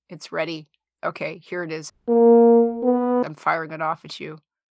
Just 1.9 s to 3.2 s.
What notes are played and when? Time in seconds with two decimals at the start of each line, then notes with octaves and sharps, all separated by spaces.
2.08 A#3
2.83 B3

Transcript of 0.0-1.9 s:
It's ready. Okay, here it is.